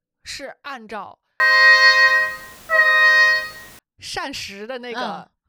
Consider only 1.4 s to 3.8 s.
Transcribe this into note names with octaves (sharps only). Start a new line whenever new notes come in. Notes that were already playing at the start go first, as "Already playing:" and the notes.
Already playing: C5 D#5
C5 D#5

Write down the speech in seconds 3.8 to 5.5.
膳食的那个嗯